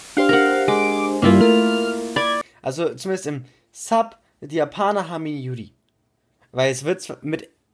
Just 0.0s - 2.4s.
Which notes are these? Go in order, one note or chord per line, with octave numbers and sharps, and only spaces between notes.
D4 G4 C5 F5
A#4 F#5
G#3 D6
G2 A#3 E4 F4
A3 A#4 F6
D5 B5 G#6